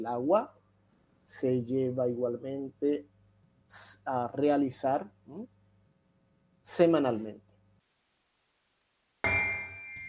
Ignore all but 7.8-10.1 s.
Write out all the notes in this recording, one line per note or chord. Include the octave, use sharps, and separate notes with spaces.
C7 D7